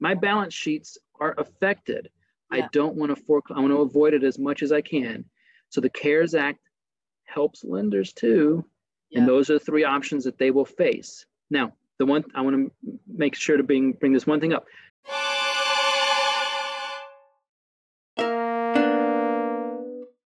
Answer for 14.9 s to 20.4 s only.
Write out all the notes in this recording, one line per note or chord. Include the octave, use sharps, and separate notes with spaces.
C#5 G#5 A5 C6 D6 F#6
A#3 A#4 E5
B3 D4